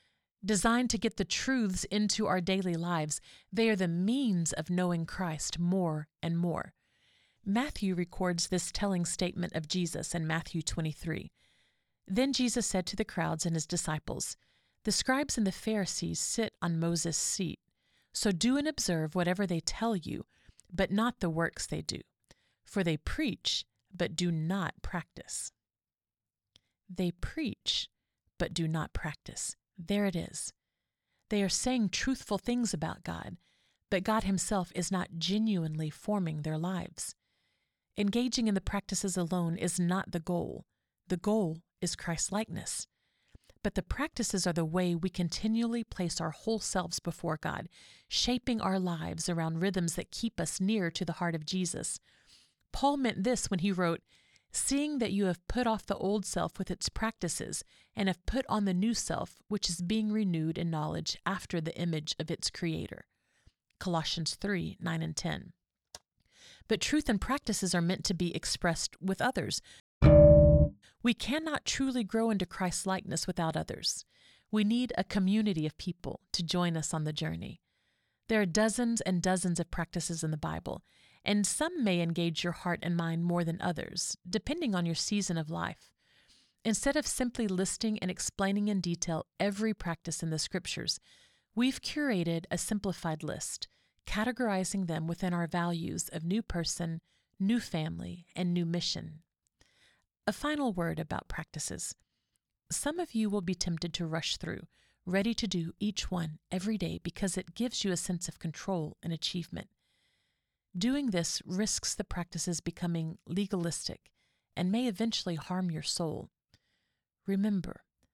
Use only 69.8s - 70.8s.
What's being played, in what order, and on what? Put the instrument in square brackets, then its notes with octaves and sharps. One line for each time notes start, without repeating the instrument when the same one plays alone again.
[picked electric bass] E1 C#2 D#3 [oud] G2 D5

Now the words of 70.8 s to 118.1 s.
We cannot truly grow into Christ's likeness without others. We need a community of people to join us on the journey. There are dozens and dozens of practices in the Bible, and some may engage your heart and mind more than others, depending on your season of life. Instead of simply listing and explaining in detail every practice in the Scriptures, we've curated a simplified list, categorizing them within our values of new person, new family, and new mission. A final word about practices. Some of you will be tempted to rush through, ready to do each one every day because it gives you a sense of control and achievement. Doing this risks the practices becoming legalistic and may eventually harm your soul. Remember,